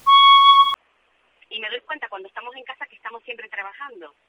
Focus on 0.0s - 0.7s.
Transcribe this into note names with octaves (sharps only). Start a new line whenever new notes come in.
C#6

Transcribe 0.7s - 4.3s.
Y me doy cuenta cuando estamos en casa que estamos siempre trabajando.